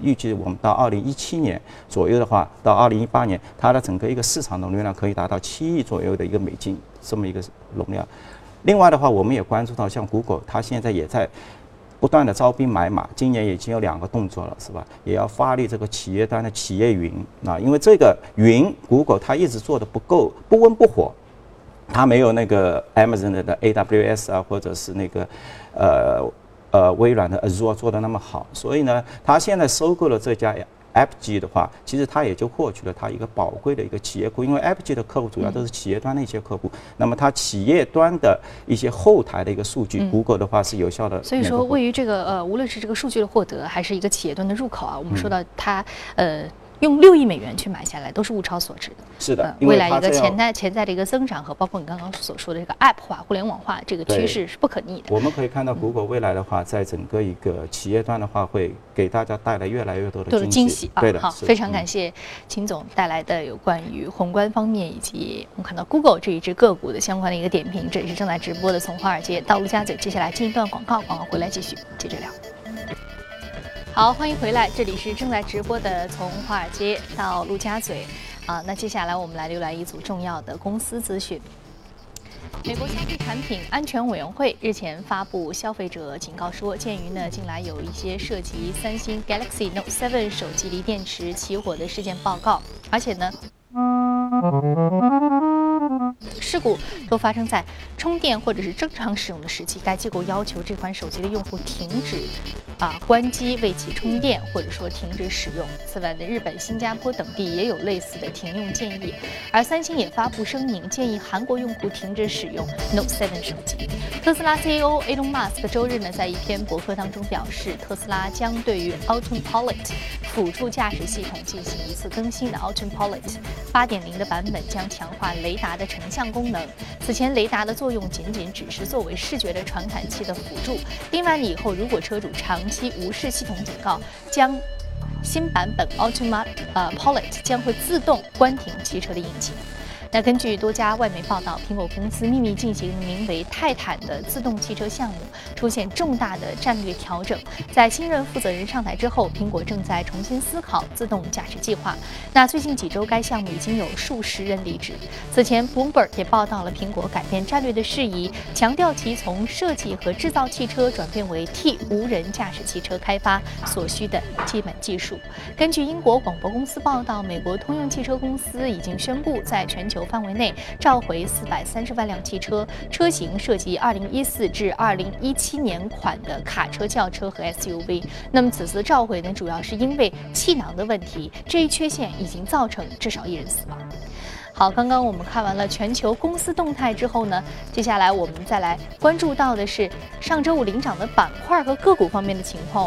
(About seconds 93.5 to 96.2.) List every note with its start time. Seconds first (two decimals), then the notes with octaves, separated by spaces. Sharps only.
93.73 B3
94.32 B3
94.42 F3
94.51 C#3
94.61 D3
94.76 E3
94.90 F#3
95.01 B3
95.10 C#4
95.20 D4
95.30 C#4
95.40 D#4
95.80 D4
95.89 C4
95.99 B3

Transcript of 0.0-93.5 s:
预计我们到二零一七年左右的话，到二零一八年，它的整个一个市场容量可以达到七亿左右的一个美金这么一个容量。另外的话，我们也关注到，像 Google，它现在也在 不断的招兵买马，今年已经有两个动作了，是吧？也要发力这个企业端的企业云 啊，因为这个云，Google 它一直做的不够，不温不火。它没有那个 Amazon 的 AWS 啊，或者是那个，呃 呃微软的 Azure 做的那么好，所以呢，它现在收购了这家 AppG 的话，其实它也就获取了它一个宝贵的一个企业库，因为 AppG 的客户主要都是企业端的一些客户，那么它企业端的一些后台的一个数据，Google 的话是有效的。所以说，位于这个呃，无论是这个数据的获得，还是一个企业端的入口啊，我们说到它呃。用六亿美元去买下来，都是物超所值的。是的，未来一个潜在潜在的一个增长和包括你刚刚所说的这个 App 化、互联网化这个趋势是不可逆的。我们可以看到，谷歌未来的话，在整个一个企业端的话，会给大家带来越来越多的惊喜。对的，好，非常感谢 秦总带来的有关于宏观方面以及我们看到 Google 这一只个股的相关的一个点评。这也是正在直播的，从华尔街到陆家嘴。接下来进一段广告，广告回来继续接着聊。好，欢迎回来，这里是正在直播的，从华尔街到陆家嘴，啊，那接下来我们来浏览一组重要的公司资讯。美国消费产品安全委员会日前发布消费者警告说，鉴于呢近来有一些涉及三星 Galaxy Note 7手机锂电池起火的事件报告，而且呢